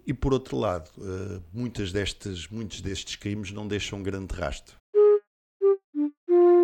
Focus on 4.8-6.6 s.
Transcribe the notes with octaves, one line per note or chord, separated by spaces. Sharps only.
G#4
G4
D4
F4